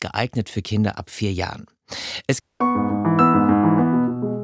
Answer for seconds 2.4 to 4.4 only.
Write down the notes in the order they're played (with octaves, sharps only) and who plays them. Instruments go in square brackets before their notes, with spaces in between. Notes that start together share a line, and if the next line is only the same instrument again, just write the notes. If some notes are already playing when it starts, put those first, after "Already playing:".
[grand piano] B3 C#6
G#2
G#2
E3
B3 E6
G#2
G#2
E3
B3
B2
B2
G#3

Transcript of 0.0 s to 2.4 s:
geeignet für Kinder ab vier Jahren. Es